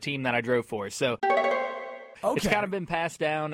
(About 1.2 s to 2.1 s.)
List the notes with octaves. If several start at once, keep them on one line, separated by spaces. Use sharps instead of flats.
G4
C#5
E5
C#5
C5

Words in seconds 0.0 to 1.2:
team that I drove for. So